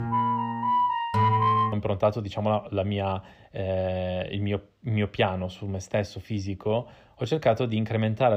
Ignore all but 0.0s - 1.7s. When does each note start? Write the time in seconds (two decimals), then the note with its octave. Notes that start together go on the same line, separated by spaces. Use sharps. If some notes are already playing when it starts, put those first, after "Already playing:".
Already playing: A#2
0.11 B5
0.37 A#5
0.62 B5
0.88 A#5
1.13 A2 B5
1.31 B5
1.39 C6